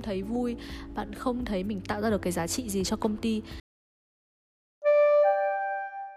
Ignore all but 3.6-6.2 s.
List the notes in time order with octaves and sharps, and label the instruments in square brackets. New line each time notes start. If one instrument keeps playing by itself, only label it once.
[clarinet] D5
G5